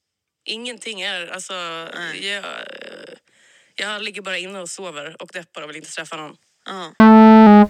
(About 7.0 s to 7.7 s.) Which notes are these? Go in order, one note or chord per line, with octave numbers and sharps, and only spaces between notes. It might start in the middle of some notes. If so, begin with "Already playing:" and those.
Already playing: A3
G#3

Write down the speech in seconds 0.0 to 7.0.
ingenting är, alltså, Nej. jag, eh, jag ligger bara inne och sover och deppar och vill inte träffa någon Ja.